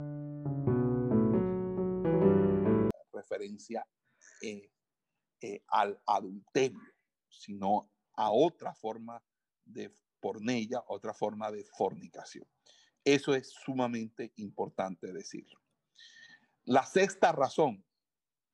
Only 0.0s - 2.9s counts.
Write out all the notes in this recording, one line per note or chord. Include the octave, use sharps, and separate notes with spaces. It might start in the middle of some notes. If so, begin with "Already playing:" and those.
Already playing: D3 D4
C#3 C#4
B2 B3
A2 A3
F#3
F#3
E3
F#3
G2 G3
A2 A3